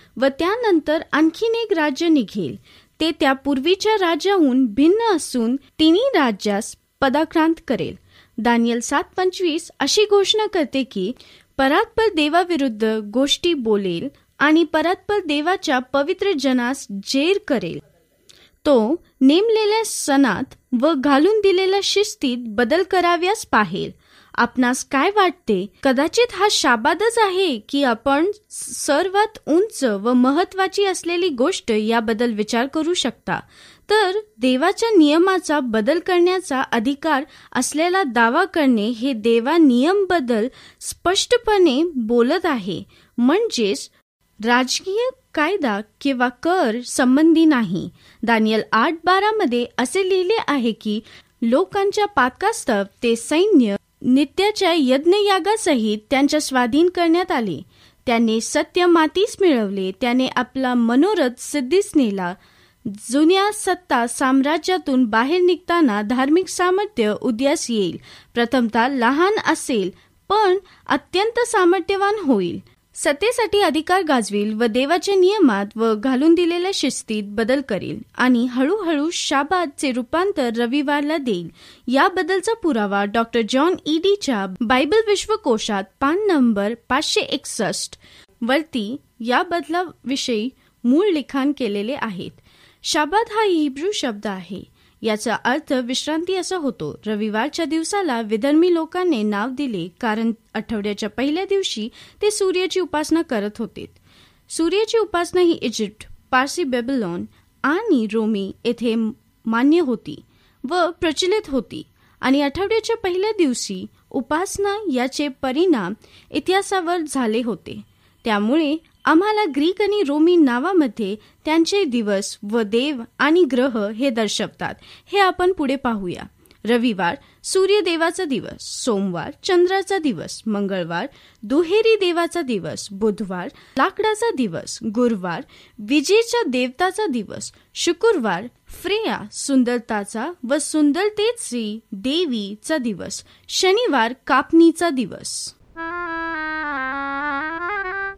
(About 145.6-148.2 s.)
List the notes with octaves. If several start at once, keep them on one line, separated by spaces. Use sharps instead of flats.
E4
F4
E4
D#4
D4
C#4
C4
C#4
D4
C#4
D#4
E4
F4
G#4
G4
F#4
G4